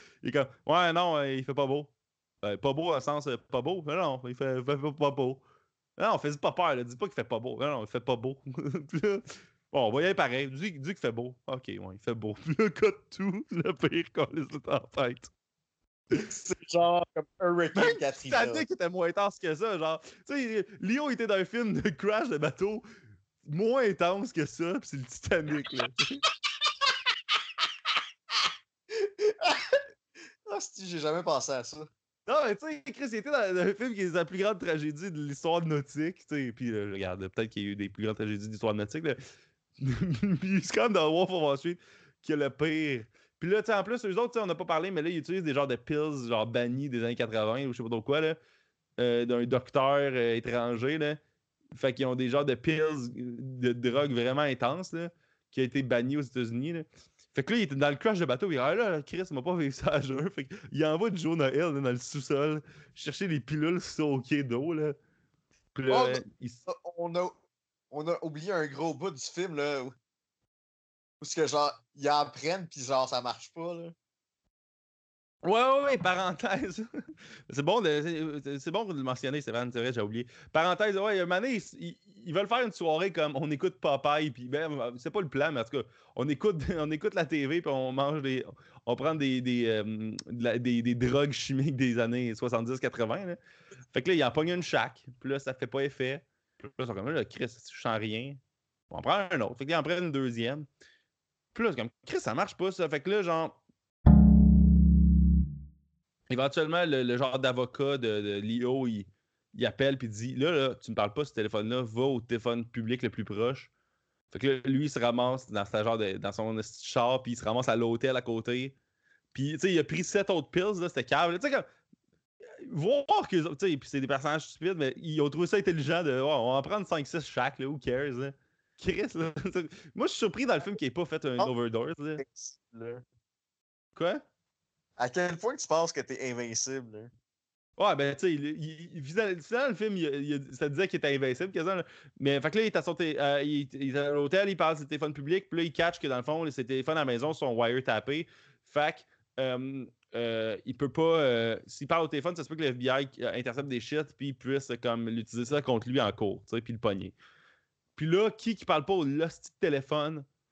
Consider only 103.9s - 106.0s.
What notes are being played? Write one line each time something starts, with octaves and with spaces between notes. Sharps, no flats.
C#2 D3 F3 G#3